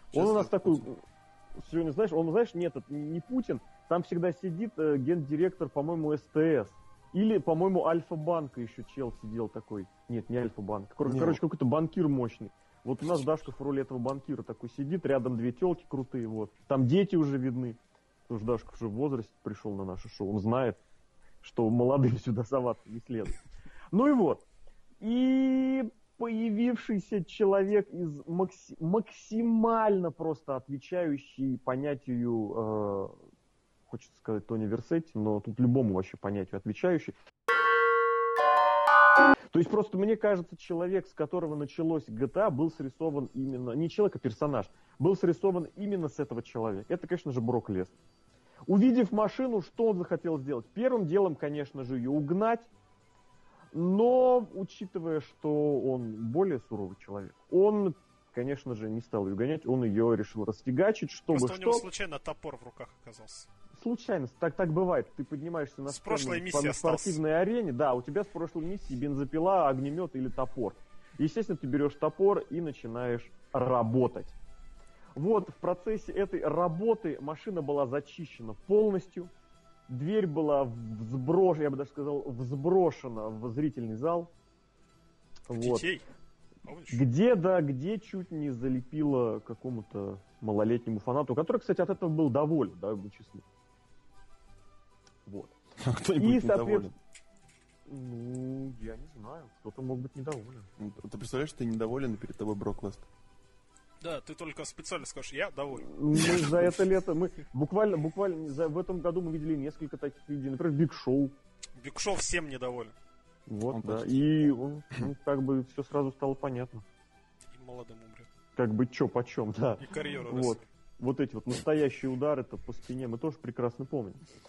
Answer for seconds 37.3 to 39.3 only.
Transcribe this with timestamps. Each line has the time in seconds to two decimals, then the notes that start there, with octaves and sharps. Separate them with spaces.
37.48 A#4 C#6 F6 G6 A6 B6
38.36 D5 F#5 C6 A6
38.57 D5 A#5
38.87 G#5 A5 C6 D6 D#6 F#6
39.16 C#4 D#4 F4 C#5 G5 G#5